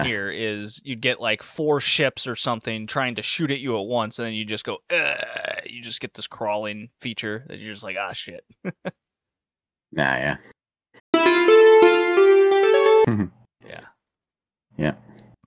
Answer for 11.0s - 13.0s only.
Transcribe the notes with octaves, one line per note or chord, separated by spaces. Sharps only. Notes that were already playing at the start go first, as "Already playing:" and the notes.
E4
F4
A4
F4
G4
G4
A4
C#5
A4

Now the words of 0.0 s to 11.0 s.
here is you'd get like four ships or something trying to shoot at you at once and then you just go Ugh! you just get this crawling feature that you're just like ah shit. nah, yeah.